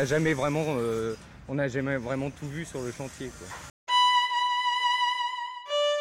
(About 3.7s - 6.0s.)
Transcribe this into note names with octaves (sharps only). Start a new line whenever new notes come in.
B5
B5
D5